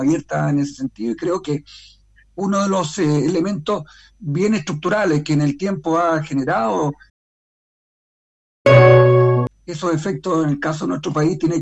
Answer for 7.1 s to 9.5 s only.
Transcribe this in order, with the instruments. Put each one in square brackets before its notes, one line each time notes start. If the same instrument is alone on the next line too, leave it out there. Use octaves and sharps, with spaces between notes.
[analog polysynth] B2 [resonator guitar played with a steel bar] C#5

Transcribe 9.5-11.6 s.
esos efectos en el caso de nuestro país tiene